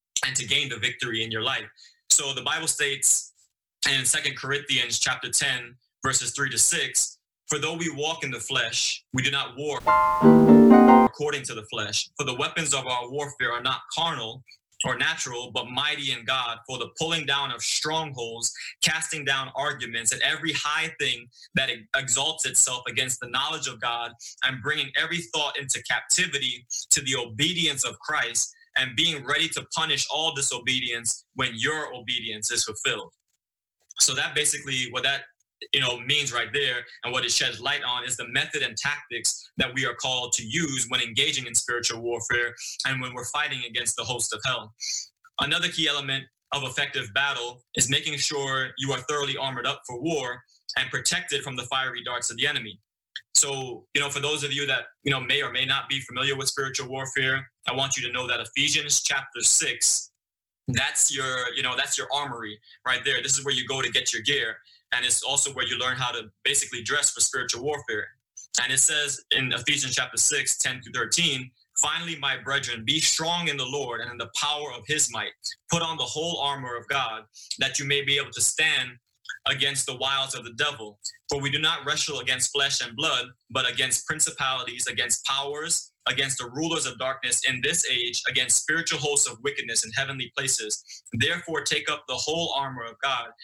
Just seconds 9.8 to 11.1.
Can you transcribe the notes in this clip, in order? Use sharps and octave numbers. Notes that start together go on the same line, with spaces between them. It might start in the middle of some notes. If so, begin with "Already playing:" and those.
D#5 A5 C6 D6 F6
A2 D#3 A#3 E4 G4 B4
A#3 D4 A4
C4 D#5 F#5
F4 B4 C5 G5 A#5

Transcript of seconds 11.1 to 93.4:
according to the flesh. For the weapons of our warfare are not carnal or natural, but mighty in God for the pulling down of strongholds, casting down arguments and every high thing that exalts itself against the knowledge of God, and bringing every thought into captivity to the obedience of Christ, and being ready to punish all disobedience when your obedience is fulfilled. So that basically what that you know means right there and what it sheds light on is the method and tactics that we are called to use when engaging in spiritual warfare and when we're fighting against the host of hell. Another key element of effective battle is making sure you are thoroughly armored up for war and protected from the fiery darts of the enemy. So you know for those of you that you know may or may not be familiar with spiritual warfare i want you to know that ephesians chapter 6 that's your you know that's your armory right there this is where you go to get your gear and it's also where you learn how to basically dress for spiritual warfare. And it says in Ephesians chapter 6, 10 through 13, finally, my brethren, be strong in the Lord and in the power of his might. Put on the whole armor of God, that you may be able to stand against the wiles of the devil. For we do not wrestle against flesh and blood, but against principalities, against powers, against the rulers of darkness in this age, against spiritual hosts of wickedness in heavenly places. Therefore, take up the whole armor of God,